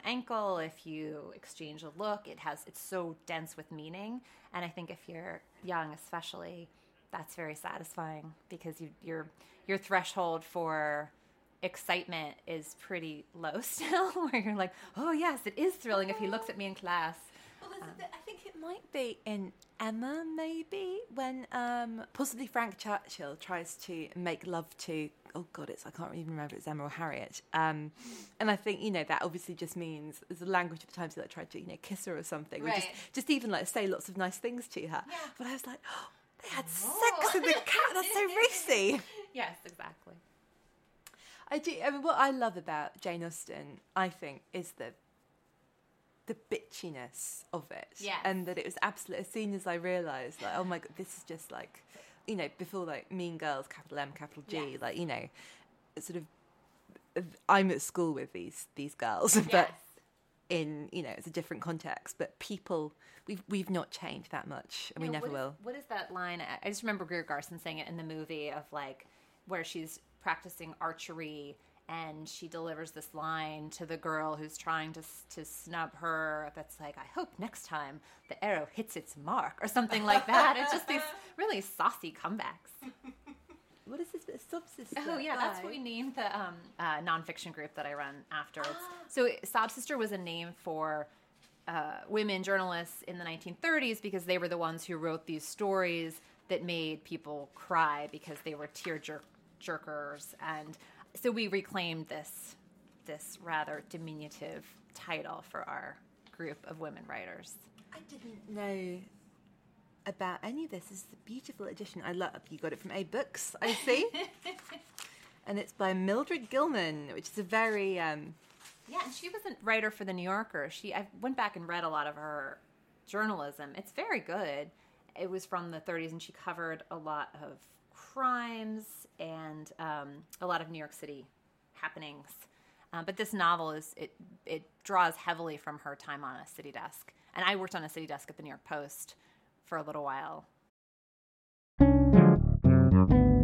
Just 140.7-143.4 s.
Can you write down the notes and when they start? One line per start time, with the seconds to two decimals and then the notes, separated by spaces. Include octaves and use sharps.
141.80 C2 C#4 D4
142.13 D3 F3 F#3 G#3
142.36 D1
142.64 F#2 C3
142.91 F#2
143.08 G#1 D2 C#3 B3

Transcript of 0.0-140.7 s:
ankle, if you exchange a look, it has it's so dense with meaning. And I think if you're young, especially, that's very satisfying because you, your your threshold for excitement is pretty low still. Where you're like, oh yes, it is thrilling if he looks at me in class. Well, bit, I think it might be in Emma, maybe when um, possibly Frank Churchill tries to make love to. Oh God, it's I can't even remember if it's Emma or Harriet. Um, and I think you know that obviously just means there's a language of the times that I tried to you know kiss her or something, or just just even like say lots of nice things to her. But I was like, oh, they had sex in the cat. That's so racy. Yes, exactly. I do. I mean, what I love about Jane Austen, I think, is the the bitchiness of it, Yes. and that it was absolute. As soon as I realised, like, oh my god, this is just like, you know, before like Mean Girls, capital M, capital G, Yes. like you know, sort of. I'm at school with these these girls, but Yes. in you know it's a different context. But people, we've we've not changed that much, and we never what is- will. what is that line? I just remember Greer Garson saying it in the movie of like where she's practicing archery and she delivers this line to the girl who's trying to to snub her. That's like, I hope next time the arrow hits its mark or something like that. it's just these really saucy comebacks. What is this? Sob sister. Oh yeah, that's what we named the um, uh, nonfiction group that I run afterwards. So Sob Sister was a name for uh, women journalists in the 1930s because they were the ones who wrote these stories that made people cry because they were tear jerk- jerkers, and so we reclaimed this this rather diminutive title for our group of women writers. I didn't know about any of this. This is a beautiful edition. I love you got it from A Books, I see. and it's by Mildred Gilman, which is a very um Yeah, and she was a writer for the New Yorker. She I went back and read a lot of her journalism. It's very good. It was from the 30s, and she covered a lot of crimes and um, a lot of New York City happenings. Um, but this novel is it it draws heavily from her time on a city desk, and I worked on a city desk at the New York Post for a little while,